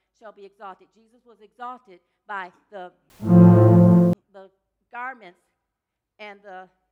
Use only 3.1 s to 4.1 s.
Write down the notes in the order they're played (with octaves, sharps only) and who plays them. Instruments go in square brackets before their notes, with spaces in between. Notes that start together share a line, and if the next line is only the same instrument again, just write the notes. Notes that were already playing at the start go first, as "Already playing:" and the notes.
[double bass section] A2 F3